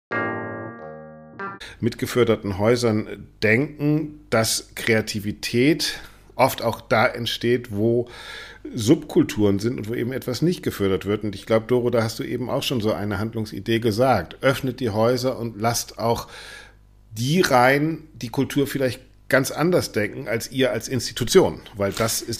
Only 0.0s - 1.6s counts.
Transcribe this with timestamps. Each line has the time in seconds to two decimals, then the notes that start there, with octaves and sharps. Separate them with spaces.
0.11 A1 G2 D3 F3 A#3
0.79 D#2 D#3
1.39 G3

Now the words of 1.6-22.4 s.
mitgeförderten Häusern denken, dass Kreativität oft auch da entsteht, wo Subkulturen sind und wo eben etwas nicht gefördert wird. Und ich glaube, Doro, da hast du eben auch schon so eine Handlungsidee gesagt. Öffnet die Häuser und lasst auch die rein, die Kultur vielleicht ganz anders denken als ihr als Institution, weil das ist